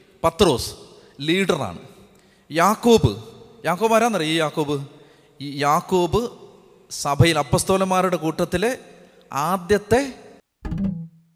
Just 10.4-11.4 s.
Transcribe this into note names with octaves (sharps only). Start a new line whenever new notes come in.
D#4
E3
G3
E3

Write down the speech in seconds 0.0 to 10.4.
പത്രോസ് ലീഡറാണ്. യാക്കോബ് യാക്കോബ് ആരാന്നറിയ ഈ യാക്കോബ്? ഈ യാക്കോബ് സഭയിൽ അപ്പസ്തോലന്മാരുടെ കൂട്ടത്തിലെ ആദ്യത്തെ